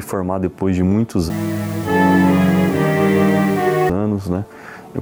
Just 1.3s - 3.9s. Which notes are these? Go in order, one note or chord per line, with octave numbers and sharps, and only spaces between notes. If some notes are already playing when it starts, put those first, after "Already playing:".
Already playing: G#2 E3
F#2 C#3 E3 A4
G#4
G2 D#3 G4
D#3 F#4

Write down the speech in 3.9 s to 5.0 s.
anos, né? Eu